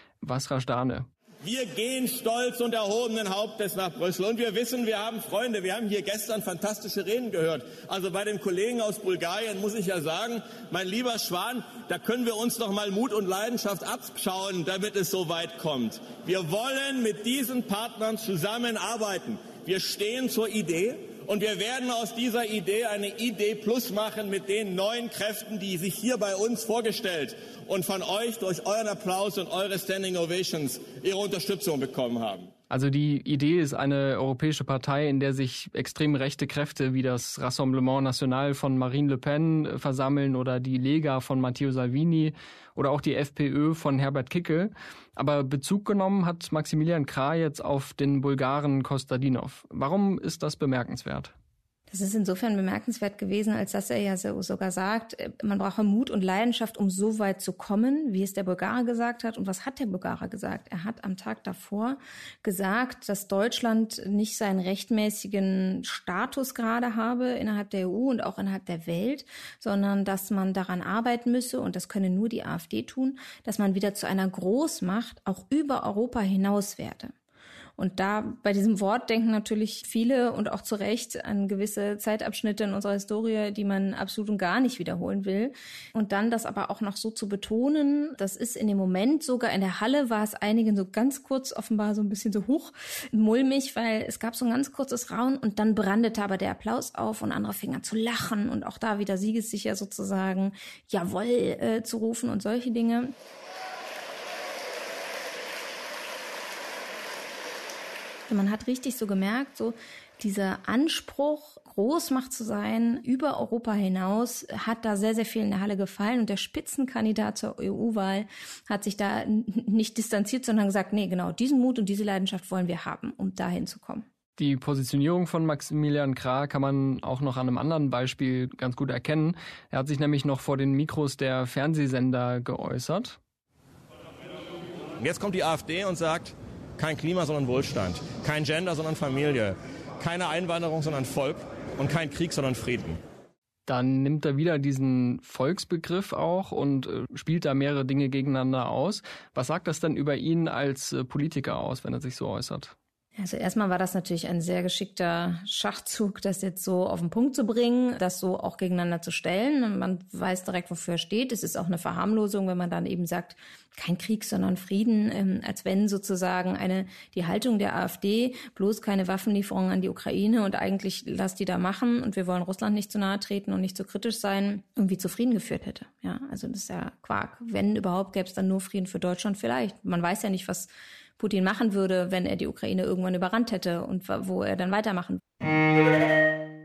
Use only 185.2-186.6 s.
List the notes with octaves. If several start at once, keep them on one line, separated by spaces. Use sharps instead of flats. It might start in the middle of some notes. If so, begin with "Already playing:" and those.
D#3
A#4
B4
D#5
E5
D#5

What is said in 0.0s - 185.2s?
Vasrajdane. Wir gehen stolz und erhobenen Hauptes nach Brüssel. Und wir wissen, wir haben Freunde. Wir haben hier gestern fantastische Reden gehört. Also bei den Kollegen aus Bulgarien muss ich ja sagen, mein lieber Schwan, da können wir uns noch mal Mut und Leidenschaft abschauen, damit es so weit kommt. Wir wollen mit diesen Partnern zusammenarbeiten. Wir stehen zur Idee. Und wir werden aus dieser Idee eine Idee Plus machen mit den neuen Kräften, die sich hier bei uns vorgestellt und von euch durch euren Applaus und eure Standing Ovations ihre Unterstützung bekommen haben. Also die Idee ist eine europäische Partei, in der sich extrem rechte Kräfte wie das Rassemblement National von Marine Le Pen versammeln oder die Lega von Matteo Salvini oder auch die FPÖ von Herbert Kickel. Aber Bezug genommen hat Maximilian Krah jetzt auf den Bulgaren Kostadinov. Warum ist das bemerkenswert? Das ist insofern bemerkenswert gewesen, als dass er ja so, sogar sagt, äh, man brauche Mut und Leidenschaft, um so weit zu kommen, wie es der Bulgare gesagt hat. Und was hat der Bulgare gesagt? Er hat am Tag davor gesagt, dass Deutschland nicht seinen rechtmäßigen Status gerade habe innerhalb der EU und auch innerhalb der Welt, sondern dass man daran arbeiten müsse, und das könne nur die AfD tun, dass man wieder zu einer Großmacht auch über Europa hinaus werde. Und da bei diesem Wort denken natürlich viele und auch zu Recht an gewisse Zeitabschnitte in unserer Historie, die man absolut und gar nicht wiederholen will. Und dann das aber auch noch so zu betonen, das ist in dem Moment sogar in der Halle war es einigen so ganz kurz offenbar so ein bisschen so hoch mulmig, weil es gab so ein ganz kurzes Raun und dann brandete aber der Applaus auf und andere fingen an zu lachen und auch da wieder siegessicher sozusagen Jawoll äh, zu rufen und solche Dinge. Man hat richtig so gemerkt, so dieser Anspruch, Großmacht zu sein, über Europa hinaus, hat da sehr, sehr viel in der Halle gefallen. Und der Spitzenkandidat zur EU-Wahl hat sich da nicht distanziert, sondern gesagt, nee, genau, diesen Mut und diese Leidenschaft wollen wir haben, um dahin zu kommen. Die Positionierung von Maximilian Krah kann man auch noch an einem anderen Beispiel ganz gut erkennen. Er hat sich nämlich noch vor den Mikros der Fernsehsender geäußert. Jetzt kommt die AfD und sagt, kein Klima, sondern Wohlstand. Kein Gender, sondern Familie. Keine Einwanderung, sondern Volk. Und kein Krieg, sondern Frieden. Dann nimmt er wieder diesen Volksbegriff auch und äh, spielt da mehrere Dinge gegeneinander aus. Was sagt das denn über ihn als äh, Politiker aus, wenn er sich so äußert? Also erstmal war das natürlich ein sehr geschickter Schachzug, das jetzt so auf den Punkt zu bringen, das so auch gegeneinander zu stellen. Man weiß direkt, wofür er steht. Es ist auch eine Verharmlosung, wenn man dann eben sagt, kein Krieg, sondern Frieden, ähm, als wenn sozusagen eine die Haltung der AfD bloß keine Waffenlieferungen an die Ukraine und eigentlich lass die da machen und wir wollen Russland nicht zu nahe treten und nicht zu kritisch sein, irgendwie zu Frieden geführt hätte. Ja, also das ist ja Quark. Wenn überhaupt, gäbe es dann nur Frieden für Deutschland vielleicht. Man weiß ja nicht, was Putin machen würde, wenn er die Ukraine irgendwann überrannt hätte und wo er dann weitermachen